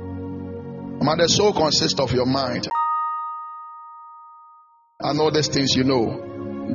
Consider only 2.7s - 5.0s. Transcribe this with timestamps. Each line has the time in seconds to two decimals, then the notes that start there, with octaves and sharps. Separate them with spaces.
2.71 A#5 D#6